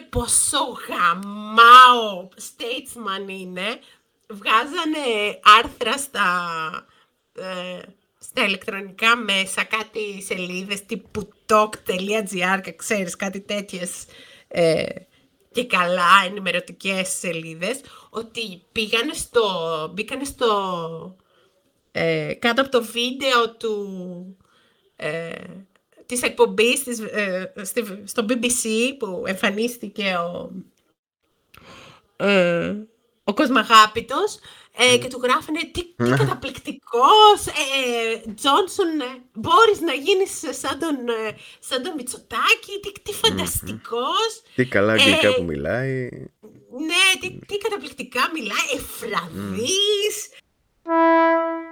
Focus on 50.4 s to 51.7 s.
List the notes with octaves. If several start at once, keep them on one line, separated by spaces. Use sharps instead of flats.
E4